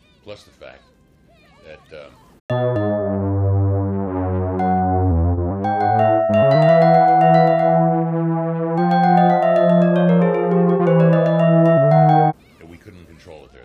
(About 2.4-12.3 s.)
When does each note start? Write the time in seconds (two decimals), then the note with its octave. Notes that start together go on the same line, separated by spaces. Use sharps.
2.50 B2 D#5
2.76 G#2 D#5
3.02 G2
4.07 F#2
4.59 F#5
5.11 E2
5.24 F2
5.37 F2
5.51 G2
5.64 G#2 G5
5.81 F#5
5.90 A2
5.99 E5
6.29 G#2 E5
6.42 C#3
6.51 F5
6.55 D#3
6.62 E5
6.68 E3 F5
6.82 F#5
6.94 F#5
7.08 F#5
7.21 E5
7.34 F5
7.47 E5
7.59 F#5
8.78 F3 G5
8.91 G5
9.04 F#5
9.17 D#5
9.30 F5
9.43 E5
9.56 D#5
9.70 D#5
9.82 D5
9.96 C#5
10.09 A#4
10.22 G#4
10.35 G#4
10.51 G4
10.69 G4
10.79 F3
10.87 E3 C5
11.00 D5
11.13 D#5
11.26 D#5
11.40 E5
11.66 E5
11.77 C#3
11.84 D3
11.91 D#3 F#5
12.09 G5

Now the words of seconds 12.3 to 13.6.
that we couldn't control it there.